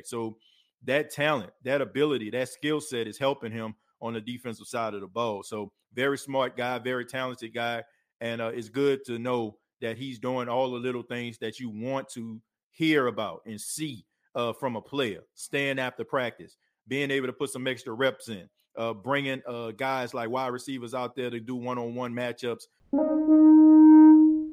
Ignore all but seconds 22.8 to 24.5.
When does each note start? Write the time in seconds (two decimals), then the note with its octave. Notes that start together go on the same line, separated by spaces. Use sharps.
22.93 C#4
22.98 D#4
23.28 D#4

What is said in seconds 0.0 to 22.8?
So that talent, that ability, that skill set is helping him on the defensive side of the ball. So very smart guy, very talented guy. And uh, it's good to know that he's doing all the little things that you want to hear about and see uh, from a player, staying after practice, being able to put some extra reps in, uh, bringing uh, guys like wide receivers out there to do one on one matchups